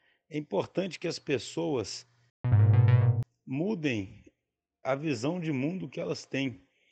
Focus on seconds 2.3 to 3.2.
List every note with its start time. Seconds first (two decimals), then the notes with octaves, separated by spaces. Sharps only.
2.44 B2
2.52 G#2
2.59 A#2
2.73 B2
2.88 B2
3.01 A#2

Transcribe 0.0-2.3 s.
é importante que as pessoas